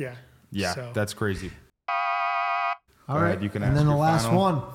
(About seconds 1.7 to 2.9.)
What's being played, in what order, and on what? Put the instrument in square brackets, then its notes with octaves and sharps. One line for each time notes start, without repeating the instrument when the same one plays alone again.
[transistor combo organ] F5 G5 B5 C#6 D#6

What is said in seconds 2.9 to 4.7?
All Go right, ahead, you can and ask then the your last one.